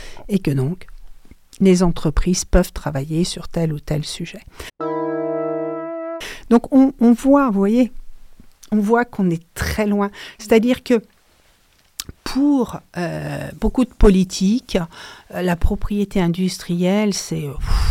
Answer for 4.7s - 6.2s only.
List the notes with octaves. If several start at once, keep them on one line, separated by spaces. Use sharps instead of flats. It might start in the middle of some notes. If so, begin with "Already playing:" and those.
D#3 E4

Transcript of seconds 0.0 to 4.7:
et que donc les entreprises peuvent travailler sur tel ou tel sujet.